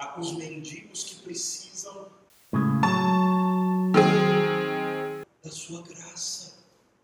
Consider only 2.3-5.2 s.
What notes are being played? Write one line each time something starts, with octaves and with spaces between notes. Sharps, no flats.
A2 C#3 G#3
F#3 C#5 A5
D#3 C4 G#4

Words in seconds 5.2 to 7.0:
da sua graça.